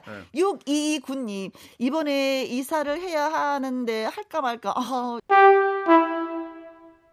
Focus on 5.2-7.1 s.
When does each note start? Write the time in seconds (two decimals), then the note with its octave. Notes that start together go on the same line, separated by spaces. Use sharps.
5.31 G4
5.88 E4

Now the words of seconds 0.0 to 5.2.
네. 6229님, 이번에 이사를 해야 하는데 할까 말까. 아,